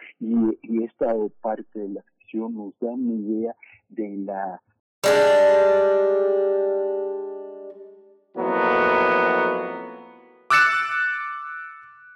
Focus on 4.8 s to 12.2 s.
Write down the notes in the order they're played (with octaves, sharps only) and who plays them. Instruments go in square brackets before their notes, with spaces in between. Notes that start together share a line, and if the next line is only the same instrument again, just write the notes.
[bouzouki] G3 G#3 D4
[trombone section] F2 A2 F#3 A#3 B3
[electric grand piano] D6 E6 F#6 A6 C#7 E7